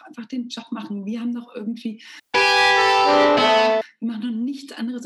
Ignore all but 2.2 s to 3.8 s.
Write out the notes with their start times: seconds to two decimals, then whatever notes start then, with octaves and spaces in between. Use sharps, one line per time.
2.35 G4 B4 G#5
2.77 A4
3.07 C4 D4 G#4
3.37 B3 A4 E5 A5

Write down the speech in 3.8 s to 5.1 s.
wir machen doch nichts anderes,